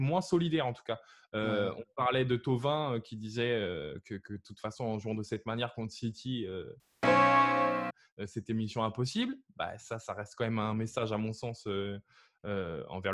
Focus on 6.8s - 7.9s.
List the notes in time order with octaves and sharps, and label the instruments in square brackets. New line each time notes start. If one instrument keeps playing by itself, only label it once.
[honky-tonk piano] B1 C5 [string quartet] C#4 C#5